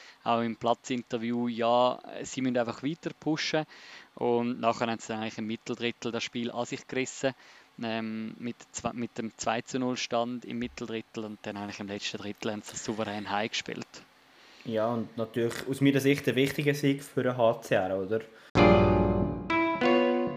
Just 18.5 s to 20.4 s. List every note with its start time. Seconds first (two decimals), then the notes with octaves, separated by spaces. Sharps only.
18.55 A#1 G2 F#3 F4 G#4 D5
19.50 E4 E5
19.81 B3 F4 C#5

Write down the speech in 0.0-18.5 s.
auch im Platzinterview, ja, sie müssen einfach weiter pushen. Und nachher haben sie dann eigentlich im Mitteldrittel das Spiel an sich gerissen ähm, mit, mit dem 2 zu 0 Stand im Mitteldrittel und dann eigentlich im letzten Drittel haben sie das souverän heimgespielt. Ja, und natürlich aus meiner Sicht ein wichtiger Sieg für den HCR, oder?